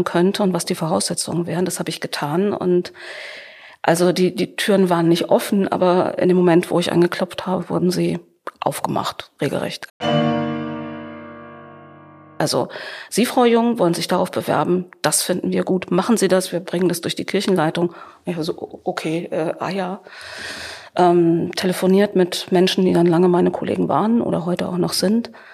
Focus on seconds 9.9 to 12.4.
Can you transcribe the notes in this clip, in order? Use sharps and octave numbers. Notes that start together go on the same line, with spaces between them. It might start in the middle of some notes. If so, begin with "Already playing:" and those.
G1 D#3 A#3 D5 F#7